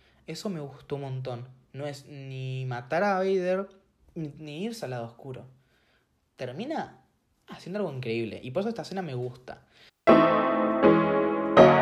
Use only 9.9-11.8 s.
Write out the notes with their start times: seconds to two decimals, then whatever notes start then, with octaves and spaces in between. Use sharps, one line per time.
10.07 E3 A3 C4 D#4 E5
10.83 E3 G#3 C#4
11.57 D3 F#3 A#3 C#4 D#5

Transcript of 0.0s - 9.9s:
Eso me gustó un montón. No es ni matar a Vader ni irse al lado oscuro. Termina haciendo algo increíble. Y por eso esta escena me gusta.